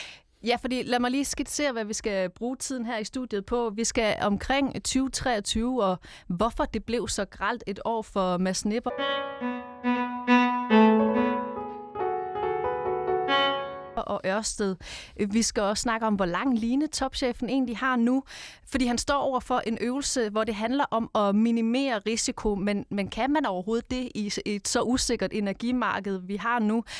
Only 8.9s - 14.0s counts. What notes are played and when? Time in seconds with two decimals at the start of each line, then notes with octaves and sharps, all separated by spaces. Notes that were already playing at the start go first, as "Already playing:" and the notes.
Already playing: B4 C#5 D5 G#5
8.98 C#4
9.41 B3
9.84 B3
10.27 B3
10.70 A3 G#4 B4
10.99 C#5
11.09 B4
11.14 B3 A4 C#5
11.56 G#4
11.95 G#4
11.99 F#4 A4
12.35 G#4
12.43 F#4 A4
12.64 G#4 B4
12.85 F#4 A4
13.07 F#4 A4
13.28 C#4